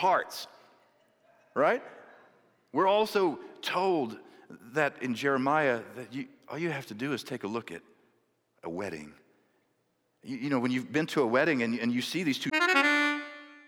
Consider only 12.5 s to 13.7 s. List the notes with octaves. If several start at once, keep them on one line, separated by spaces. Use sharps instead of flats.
D#4
F4
F#4
C#4
D4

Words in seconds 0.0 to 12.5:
hearts. Right? We're also told that in Jeremiah that you, all you have to do is take a look at a wedding you, you know, when you've been to a wedding and, and you see these two